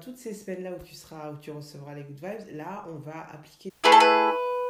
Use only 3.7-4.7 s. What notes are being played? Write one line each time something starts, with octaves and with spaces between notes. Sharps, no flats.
A3 E4 G#4 B4
A4
B4